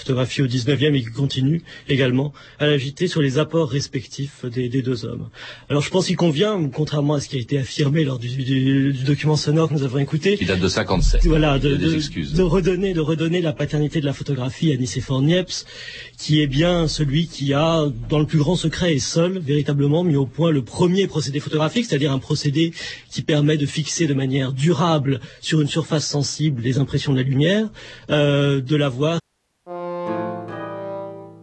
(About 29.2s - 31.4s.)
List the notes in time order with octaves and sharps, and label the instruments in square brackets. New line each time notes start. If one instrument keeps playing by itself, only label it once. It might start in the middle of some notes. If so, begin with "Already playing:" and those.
[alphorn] F3
[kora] A2 E3 A3
[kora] E3 G4 D#5 [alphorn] G3